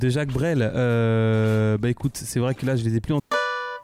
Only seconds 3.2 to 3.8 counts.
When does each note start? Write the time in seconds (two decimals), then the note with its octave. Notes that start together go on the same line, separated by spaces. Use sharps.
3.31 B4 D5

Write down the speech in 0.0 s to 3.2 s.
De Jacques Brel, euh, bah écoute, c'est vrai que là je les ai plus en